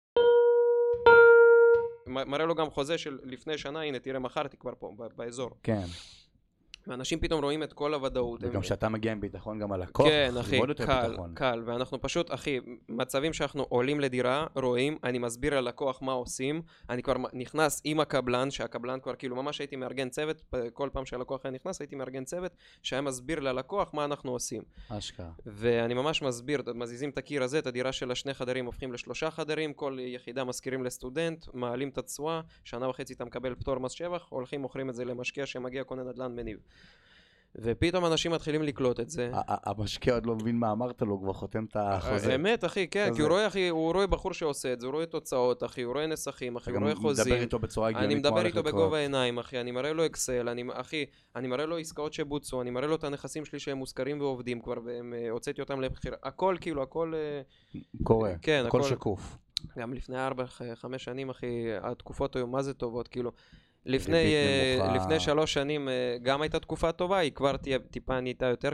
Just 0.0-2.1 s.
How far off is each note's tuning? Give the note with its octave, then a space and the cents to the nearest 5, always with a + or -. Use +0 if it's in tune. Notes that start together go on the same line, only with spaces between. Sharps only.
A#4 +40
A#4 +5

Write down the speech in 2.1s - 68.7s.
מראה לו גם חוזה של לפני שנה, הנה, תראה, מכרתי כבר פה, באזור. כן. ואנשים פתאום רואים את כל הוודאות. וגם כשאתה מגיע עם ביטחון גם על הלקוח, כן, אחי, קל, ביטחון. קל, ואנחנו פשוט, אחי, מצבים שאנחנו עולים לדירה, רואים, אני מסביר ללקוח מה עושים, אני כבר נכנס עם הקבלן, שהקבלן כבר, כאילו, ממש הייתי מארגן צוות, כל פעם שהלקוח היה נכנס, הייתי מארגן צוות, שהיה מסביר ללקוח מה אנחנו עושים. אשכרה. ואני ממש מסביר, מזיזים את הקיר הזה, את הדירה של השני חדרים הופכים לשלושה חדרים, כל יחידה מזכירים לסטודנט, מעלים את התשואה, שנה וחצי אתה מקבל פטור מס שבח, הולכים מוכרים את זה למשקיע שמגיע קונה נדל"ן מניב. ופתאום אנשים מתחילים לקלוט את זה. המשקיע עוד לא מבין מה אמרת לו, הוא כבר חותם את החוזה. אמת, אחי, כן, כי הוא רואה, אחי, הוא רואה בחור שעושה את זה, הוא רואה תוצאות, אחי, הוא רואה נסחים, אחי, הוא רואה חוזים. אני מדבר איתו בצורה הגיונית. אני מדבר איתו בגובה העיניים, אחי, אני מראה לו אקסל, אחי, אני מראה לו עסקאות שבוצעו, אני מראה לו את הנכסים שלי שהם מוזכרים ועובדים כבר, והוצאתי אותם לבחירה, הכל, כאילו, הכל... אה, קורה, כן, הכל שקוף. גם לפני 4-5 שנים, אחי, התקופות היו מה זה טובות, כאילו, לפני, uh, לפני שלוש שנים uh, גם הייתה תקופה טובה, היא כבר תהיה טיפה נהייתה יותר